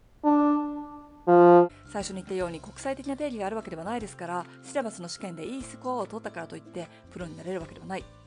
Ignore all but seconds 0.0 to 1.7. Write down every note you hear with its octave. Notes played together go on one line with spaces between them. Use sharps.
D4
F3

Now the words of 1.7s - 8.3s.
最初に言ったように国際的な定義があるわけではないですからシラバスの試験でいいスコアを取ったからといってプロになれるわけではない。